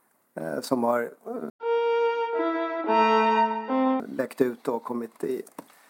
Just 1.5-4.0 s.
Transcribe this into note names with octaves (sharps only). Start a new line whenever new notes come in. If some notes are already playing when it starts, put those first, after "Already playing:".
A#4
E4
A3 A#5
C4